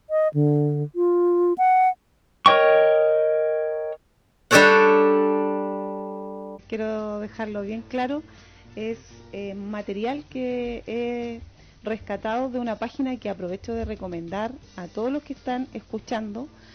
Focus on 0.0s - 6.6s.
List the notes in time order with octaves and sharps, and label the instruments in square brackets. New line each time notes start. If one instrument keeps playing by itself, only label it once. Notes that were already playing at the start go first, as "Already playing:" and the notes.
[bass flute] D#5
D3
F4
F#5
[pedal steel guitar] A#4 C#5 D#5 G5 C#6
[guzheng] G3 D4 G4 A4 C#5 F#5